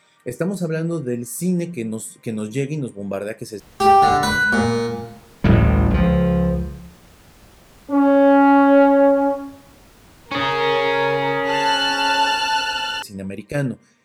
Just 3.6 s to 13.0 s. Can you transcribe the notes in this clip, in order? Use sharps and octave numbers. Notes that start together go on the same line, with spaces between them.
G4
D3
B4
A#2
A1 D2 A2 G3
C#2 F3
C#4
C#4 G#4 A#4
A5 F6 F#6